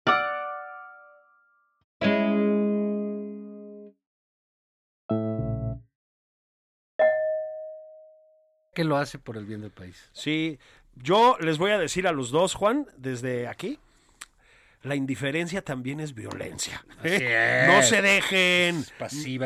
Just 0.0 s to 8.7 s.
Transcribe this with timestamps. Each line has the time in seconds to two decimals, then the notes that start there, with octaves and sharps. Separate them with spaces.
0.07 D5 F#5 D6 E6 F6
2.01 G#3 C#4 E4
5.10 A2 E5
5.38 A#1 C#3
6.99 D#5 F#5